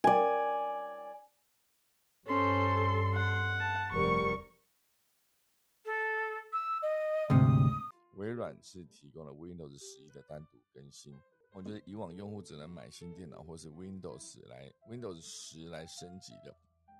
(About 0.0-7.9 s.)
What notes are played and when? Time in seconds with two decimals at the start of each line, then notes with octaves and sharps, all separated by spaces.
0.04 D5 G#5
2.27 G2 C#4 A4 C5 C6
3.14 F#5
3.60 A5
3.93 F1 G3 A#4 C#6
5.85 A4
6.53 E6
6.82 D#5
7.30 D2 G#2 C3 D#6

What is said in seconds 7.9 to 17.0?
微软是提供了 Windows 十一的单独更新。我觉得以往用户只能买新电脑或是 Windows 来 Windows 十来升级的，